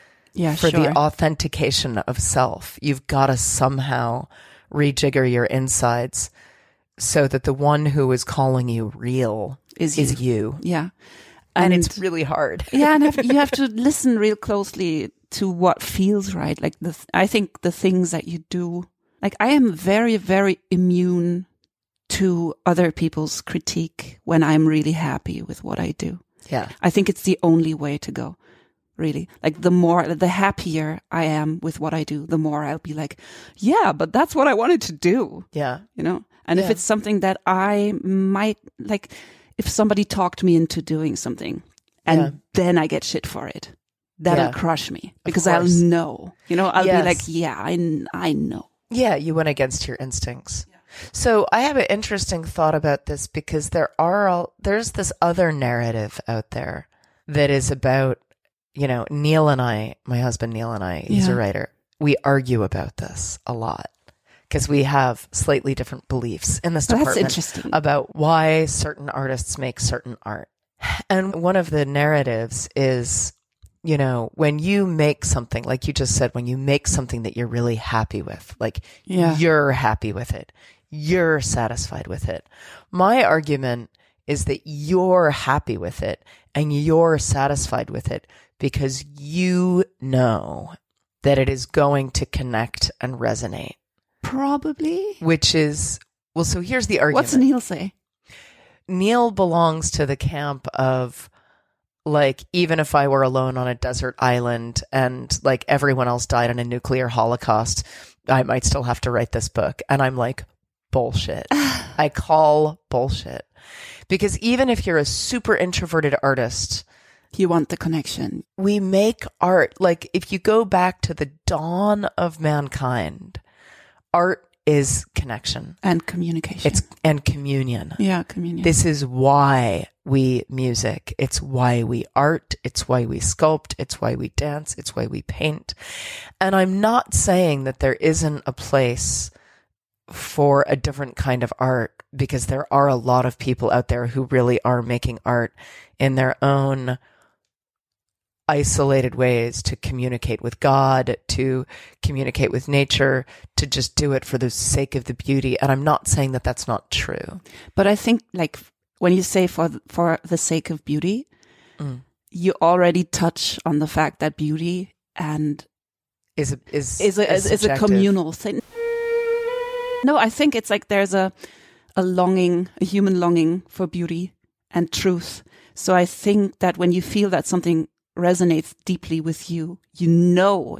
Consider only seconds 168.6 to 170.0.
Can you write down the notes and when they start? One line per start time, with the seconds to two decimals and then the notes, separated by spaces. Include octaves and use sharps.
168.75 A#4
169.47 B4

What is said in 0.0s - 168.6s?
Yeah, for sure. the authentication of self. You've got to somehow rejigger your insides so that the one who is calling you real Is is you. yeah, And, it's really hard. yeah, and have, you have to listen real closely to what feels right. Like the, th- I think the things that you do, like I am very, very immune to other people's critique when I'm really happy with what I do. Yeah. I think it's the only way to go. Really, like the more, the happier I am with what I do, the more I'll be like, yeah, but that's what I wanted to do Yeah. you know and if it's something that i might like if somebody talked me into doing something and Yeah. then i get shit for it that'll Yeah. crush me because i'll know you know i'll Yes. be like yeah i, I know Yeah. You went against your instincts. So I have an interesting thought about this because there are all, there's this other narrative out there that is about, you know, Neil and I, my husband Neil and I, he's Yeah. a writer. We argue about this a lot because we have slightly different beliefs in this oh, That's department interesting. about why certain artists make certain art. And one of the narratives is, you know, when you make something, like you just said, when you make something that you're really happy with, like Yeah. you're happy with it, you're satisfied with it. My argument is that you're happy with it and you're satisfied with it because you know that it is going to connect and resonate, Probably. which is, well, so here's the argument. What's Neil say? Neil belongs to the camp of like even if I were alone on a desert island and like everyone else died in a nuclear holocaust, I might still have to write this book. And I'm like, bullshit. I call bullshit. Because even if you're a super introverted artist, You want the connection. we make art like if you go back to the dawn of mankind, art is connection. And communication. It's and communion. yeah, communion. This is why we music. It's why we art. It's why we sculpt. It's why we dance. It's why we paint. And I'm not saying that there isn't a place for a different kind of art because there are a lot of people out there who really are making art in their own isolated ways to communicate with God, to communicate with nature, to just do it for the sake of the beauty. And I'm not saying that that's not true. But I think like when you say for for the sake of beauty, Mm. you already touch on the fact that beauty and is a, is is a, is, is a communal thing.